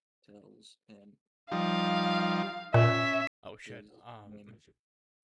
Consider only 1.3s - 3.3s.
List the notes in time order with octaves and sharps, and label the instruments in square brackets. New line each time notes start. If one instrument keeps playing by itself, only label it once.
[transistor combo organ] F3 G3 D#4 [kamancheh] F5
[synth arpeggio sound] A#2 [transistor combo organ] C#4 [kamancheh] E5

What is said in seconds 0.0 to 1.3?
tells him